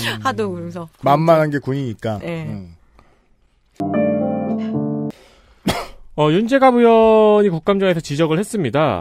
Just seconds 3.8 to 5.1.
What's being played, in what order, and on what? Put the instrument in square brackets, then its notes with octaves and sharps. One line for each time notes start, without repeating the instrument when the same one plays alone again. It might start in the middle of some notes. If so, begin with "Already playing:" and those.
Already playing: [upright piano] G2 D#3 F5
A3 D5
C4
A3
D3